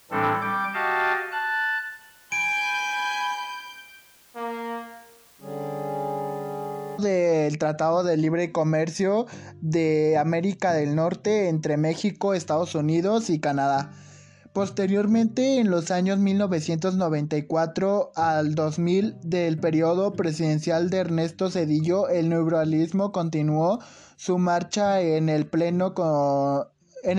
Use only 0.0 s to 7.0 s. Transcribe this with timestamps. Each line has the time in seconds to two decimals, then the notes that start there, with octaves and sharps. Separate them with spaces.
0.11 A2 E3 G3 C4 D4 A4
0.42 G3 D6 G6
0.74 F#4 G4 D#5 F5 A5
1.32 A5 F#6
2.32 G#5 B5 G6 D7
4.35 A#3
5.40 D3 G3 C#4 G#4